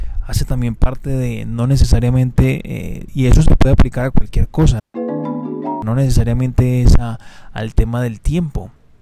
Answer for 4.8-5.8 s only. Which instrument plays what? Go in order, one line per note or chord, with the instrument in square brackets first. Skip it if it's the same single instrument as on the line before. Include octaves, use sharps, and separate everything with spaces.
[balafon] A#3 E4 G#4 B4 F5
D#3 C4 D4 D5
A3 B3 B5
C4 D4 F#4 G#4
D4 C#5 E5 F#5 G5 A#5